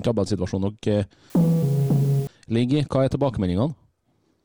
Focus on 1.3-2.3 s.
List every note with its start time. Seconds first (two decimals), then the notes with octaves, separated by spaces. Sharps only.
1.35 E3
1.62 C#3
1.90 C#3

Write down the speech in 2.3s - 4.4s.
ligger i? Hva er tilbakemeldingene?